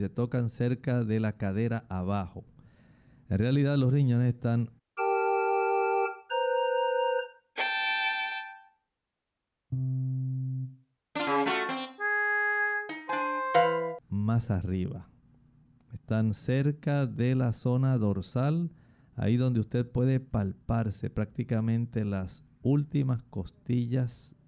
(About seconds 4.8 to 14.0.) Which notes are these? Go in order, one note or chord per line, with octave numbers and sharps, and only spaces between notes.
G4 A#4 G5 A5
B4 C5 A#5
G5 A5
C3
D4 F4
C#3
A3 F4 F#4
C4
G#4
D#4
D4 C5 G#5
E3 B4 F5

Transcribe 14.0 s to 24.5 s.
más arriba. Están cerca de la zona dorsal ahí donde usted puede palparse prácticamente las últimas costillas